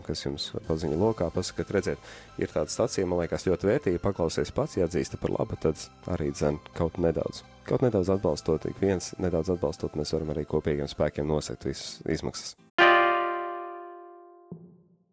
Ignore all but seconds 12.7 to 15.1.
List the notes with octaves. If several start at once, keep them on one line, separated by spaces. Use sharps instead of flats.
F4 G4 D5 D#5